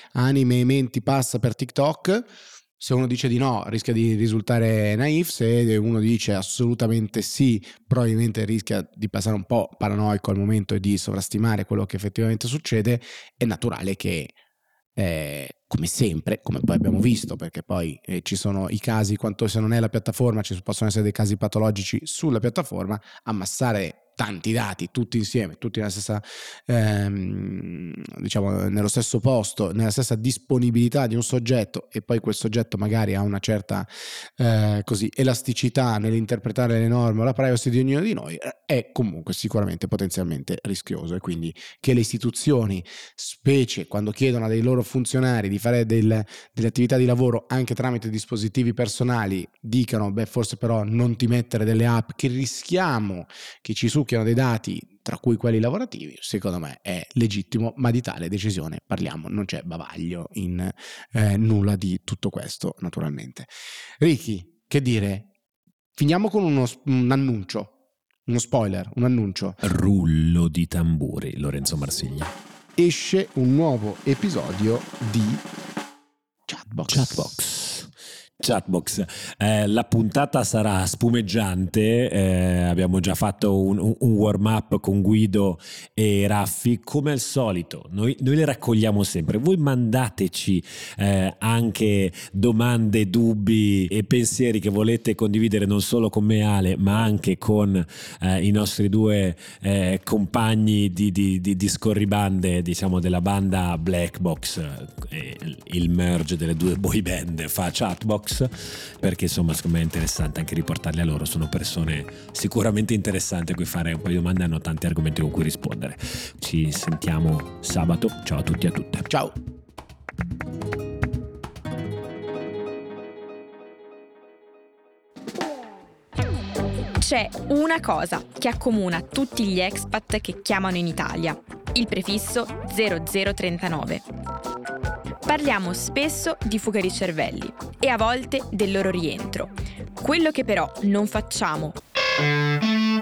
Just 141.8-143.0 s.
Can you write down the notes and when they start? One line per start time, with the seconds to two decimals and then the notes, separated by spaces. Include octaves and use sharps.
141.97 C5 C#5
142.18 D3
142.62 A3